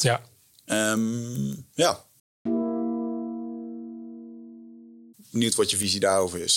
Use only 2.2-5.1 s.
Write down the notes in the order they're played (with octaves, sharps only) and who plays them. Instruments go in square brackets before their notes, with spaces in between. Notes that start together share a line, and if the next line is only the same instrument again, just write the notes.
[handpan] A#3 E4 G4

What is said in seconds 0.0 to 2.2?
Ja. Um, ja,